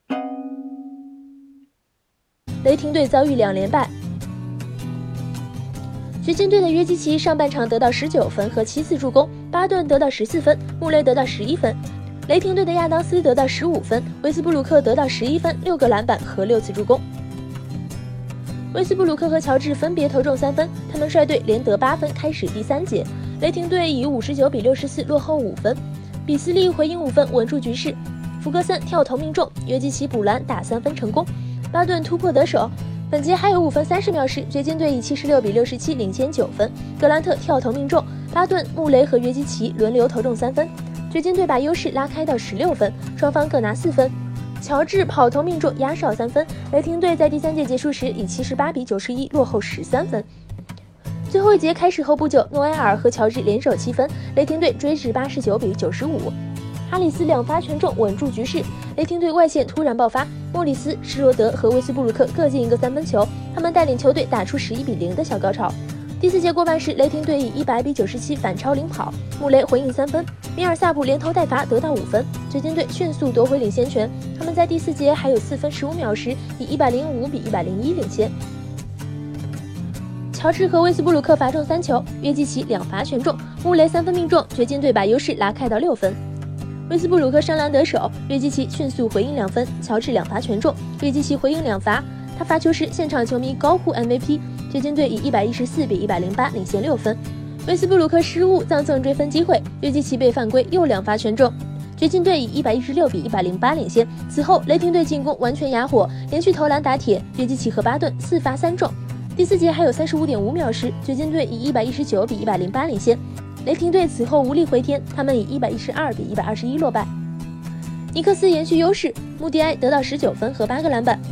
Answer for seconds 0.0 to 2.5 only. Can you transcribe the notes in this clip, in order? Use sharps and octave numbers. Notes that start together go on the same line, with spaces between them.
C4 C#4 B4 D#5 F5 F#5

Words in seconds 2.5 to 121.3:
雷霆队遭遇两连败。掘金队的约基奇上半场得到十九分和七次助攻，巴顿得到十四分，穆雷得到十一分。雷霆队的亚当斯得到十五分，威斯布鲁克得到十一分、六个篮板和六次助攻。威斯布鲁克和乔治分别投中三分，他们率队连得八分，开始第三节。雷霆队以五十九比六十四落后五分，比斯利回应五分，稳住局势。福格森跳投命中，约基奇补篮打三分成功，巴顿突破得手。本节还有五分三十秒时，掘金队以七十六比六十七领先九分。格兰特跳投命中，巴顿、穆雷和约基奇轮流投中三分。掘金队把优势拉开到十六分，双方各拿四分。乔治跑投命中，压哨三分。雷霆队在第三节结束时以七十八比九十一落后十三分。最后一节开始后不久，诺埃尔和乔治联手七分，雷霆队追至八十九比九十五。哈里斯两发全中，稳住局势。雷霆队外线突然爆发，莫里斯、施罗德和威斯布鲁克各进一个三分球，他们带领球队打出十一比零的小高潮。第四节过半时，雷霆队以一百比九十七反超领跑，穆雷回应三分，米尔萨普连投带罚得到五分，掘金队迅速夺回领先权。他们在第四节还有四分十五秒时，以一百零五比一百零一领先。乔治和威斯布鲁克罚中三球，约基奇两罚全中，穆雷三分命中，掘金队把优势拉开到六分。威斯布鲁克上篮得手，约基奇迅速回应两分，乔治两罚全中，约基奇回应两罚，他罚球时现场球迷高呼 MVP。掘金队以一百一十四比一百零八领先六分，威斯布鲁克失误葬送追分机会，约基奇被犯规又两罚全中，掘金队以一百一十六比一百零八领先。此后雷霆队进攻完全哑火，连续投篮打铁，约基奇和巴顿四罚三中。第四节还有三十五点五秒时，掘金队以一百一十九比一百零八领先，雷霆队此后无力回天，他们以一百一十二比一百二十一落败。尼克斯延续优势，穆迪埃得到十九分和八个篮板，